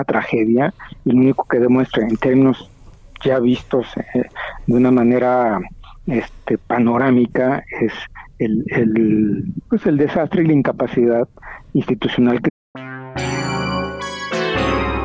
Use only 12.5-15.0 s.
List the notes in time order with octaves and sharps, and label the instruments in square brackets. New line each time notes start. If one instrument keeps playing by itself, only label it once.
[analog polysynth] C3
D#2 C3 F#3 C#4 F#6 D7
B5 C#6 G#6
E3 A3 F#4 A4 C5
C2 G#2 F#3 C4 C#4 D#6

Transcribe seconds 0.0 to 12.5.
tragedia y lo único que demuestra en términos ya vistos eh, de una manera este panorámica es el, el, pues el desastre y la incapacidad institucional que